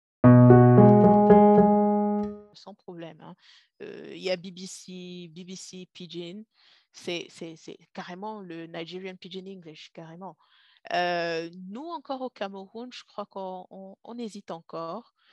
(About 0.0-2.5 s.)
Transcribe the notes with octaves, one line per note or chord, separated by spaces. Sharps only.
B2
F#4
G#3
G#3
G#3
G#3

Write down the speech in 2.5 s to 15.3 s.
sans problème. Hein. Euh, il y a BBC, BBC Pidgin, c'est carrément le Nigerian Pidgin English, carrément. Euh, nous, encore au Cameroun, je crois qu'on hésite encore,